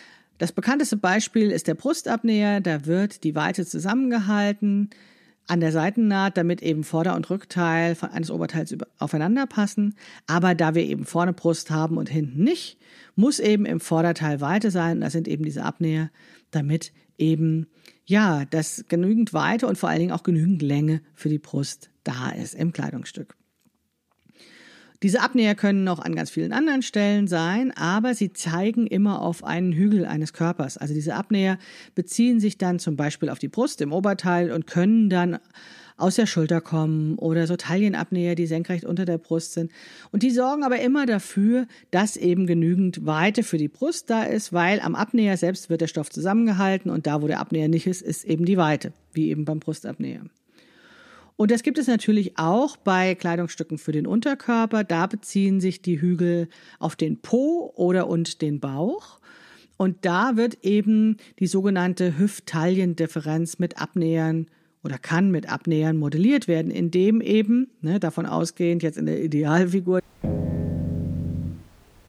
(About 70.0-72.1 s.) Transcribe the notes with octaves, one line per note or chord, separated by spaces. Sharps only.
F#1 E2 G#2